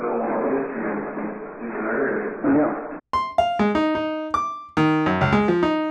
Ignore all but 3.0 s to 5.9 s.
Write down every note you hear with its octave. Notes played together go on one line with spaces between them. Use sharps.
C6
F5
G#3
D#4
D#4
D6
D#3
F#2
C#2
G#3
F3
D#4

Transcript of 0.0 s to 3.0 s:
Yeah.